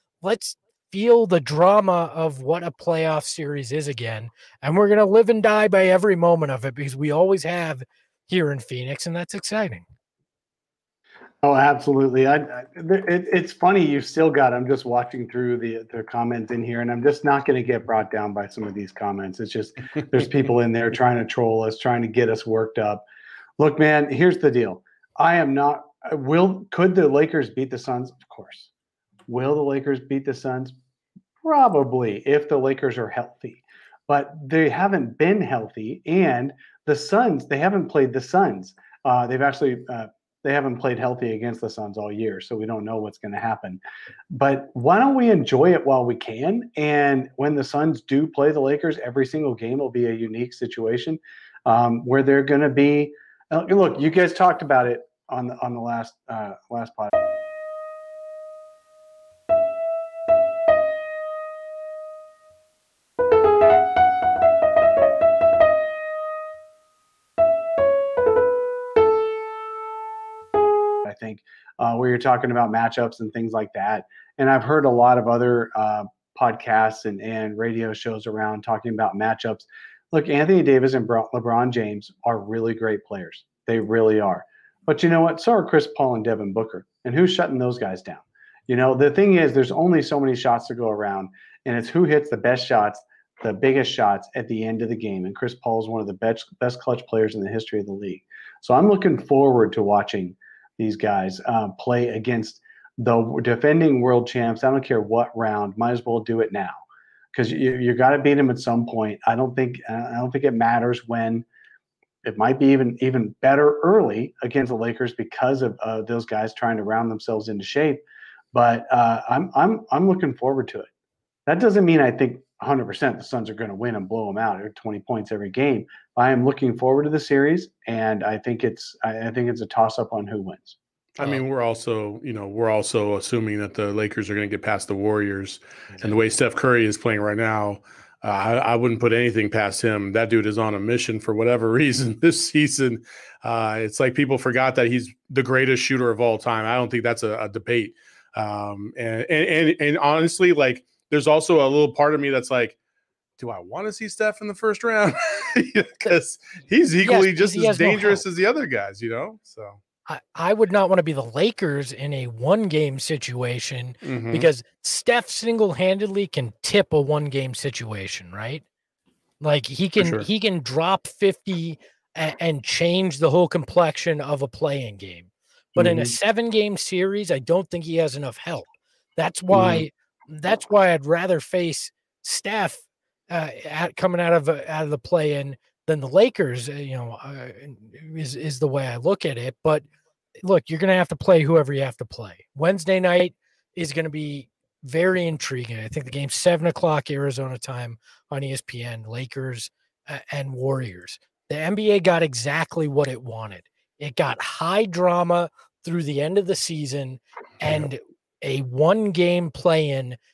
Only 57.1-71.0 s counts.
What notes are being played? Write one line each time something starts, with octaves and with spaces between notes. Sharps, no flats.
D#5
E5
E5
D#5
B4
A4
G#4
E5
F#5
F#5
F#5
F#5
E5
D#5
D#5
E5
C#5
D#5
E5
E5
E5
D#5
E5
C#5
B4
A4
B4
A4
G#4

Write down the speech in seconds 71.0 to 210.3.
I think, uh, where you're talking about matchups and things like that. And I've heard a lot of other uh, podcasts and and radio shows around talking about matchups. Look, Anthony Davis and LeBron James are really great players. They really are. But you know what? So are Chris Paul and Devin Booker. And who's shutting those guys down? You know, the thing is, there's only so many shots to go around, and it's who hits the best shots, the biggest shots at the end of the game. And Chris Paul is one of the best best clutch players in the history of the league. So I'm looking forward to watching these guys uh, play against the defending world champs. I don't care what round. Might as well do it now because you you got to beat them at some point. I don't think I don't think it matters when it might be even even better early against the Lakers because of uh, those guys trying to round themselves into shape. But uh, I'm I'm I'm looking forward to it. That doesn't mean I think 100% the Suns are going to win and blow them out at 20 points every game. I am looking forward to the series, and I think it's I, I think it's a toss up on who wins. I mean, we're also, you know, we're also assuming that the Lakers are going to get past the Warriors, exactly. and the way Steph Curry is playing right now, uh, I, I, wouldn't put anything past him. That dude is on a mission for whatever reason this season. Uh, it's like people forgot that he's the greatest shooter of all time. I don't think that's a, a debate. Um, and, and, and and honestly, like there's also a little part of me that's like, do I want to see Steph in the first round? Because he's equally yes, just he as dangerous no as the other guys, you know. So I, I would not want to be the Lakers in a one game situation mm-hmm. because Steph single handedly can tip a one game situation, right? Like he can sure. he can drop 50 and, and, change the whole complexion of a play-in game. But mm-hmm. in a mm-hmm. seven game series, I don't think he has enough help. That's why mm-hmm. That's why I'd rather face Steph uh, at, coming out of uh, out of the play in than the Lakers, uh, you know, uh, is is the way I look at it. But look, you're going to have to play whoever you have to play. Wednesday night is going to be very intriguing. I think the game's seven o'clock Arizona time on ESPN. Lakers uh, and Warriors. The NBA got exactly what it wanted. It got high drama through the end of the season and a one game play in